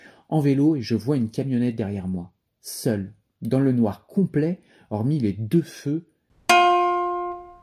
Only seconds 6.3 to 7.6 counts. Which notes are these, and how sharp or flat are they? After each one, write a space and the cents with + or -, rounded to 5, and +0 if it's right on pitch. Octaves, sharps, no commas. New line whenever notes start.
F4 +20 G5 -15